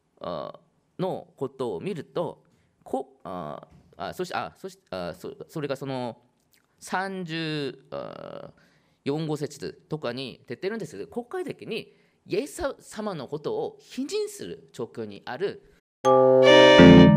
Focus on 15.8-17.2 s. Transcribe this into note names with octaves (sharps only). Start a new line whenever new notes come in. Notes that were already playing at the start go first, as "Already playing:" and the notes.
C3 G#5 D6
D#4 D5
F2 D3 E3 G#3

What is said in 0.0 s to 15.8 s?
のことを見るとこああそしてあそしあそそれがその34号節とかに出てるんですけど国会的にイエス様のことを否認する状況にある